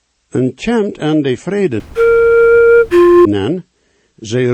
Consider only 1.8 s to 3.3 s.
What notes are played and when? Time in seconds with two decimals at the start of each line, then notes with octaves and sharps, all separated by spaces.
1.96 A#4
2.91 F4